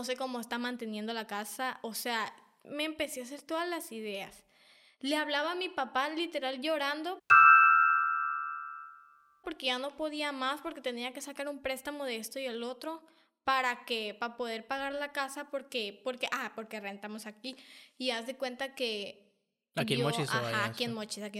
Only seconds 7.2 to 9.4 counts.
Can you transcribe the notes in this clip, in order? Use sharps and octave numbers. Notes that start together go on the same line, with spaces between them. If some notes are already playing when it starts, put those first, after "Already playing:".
D6 E6 F6 G6 E7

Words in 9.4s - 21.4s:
porque ya no podía más porque tenía que sacar un préstamo de esto y el otro para que para poder pagar la casa porque porque ah, porque rentamos aquí y haz de cuenta que ¿Aquí en yo- Mochis o Ajá, allá? aquí en Mochis, aquí